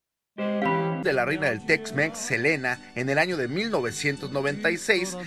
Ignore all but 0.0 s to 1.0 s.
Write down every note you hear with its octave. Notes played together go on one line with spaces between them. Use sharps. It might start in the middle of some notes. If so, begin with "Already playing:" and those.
G#3 G4 C5
E3 C4 C#4 G4 F5 B5